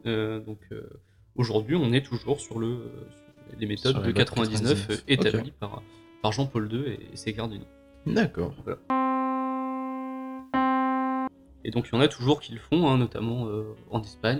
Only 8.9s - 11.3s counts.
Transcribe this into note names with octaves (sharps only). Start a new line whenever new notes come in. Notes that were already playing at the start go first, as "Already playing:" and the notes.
Already playing: C4
C4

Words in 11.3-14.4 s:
Et donc il y en a toujours qui le font, hein, notamment euh, en Espagne.